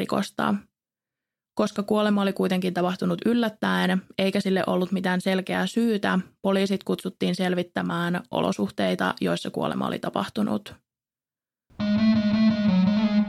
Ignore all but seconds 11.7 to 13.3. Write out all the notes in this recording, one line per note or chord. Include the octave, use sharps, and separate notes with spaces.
G#3
A3
G#3
A3
G#3
F#3
G#3
A3
G#3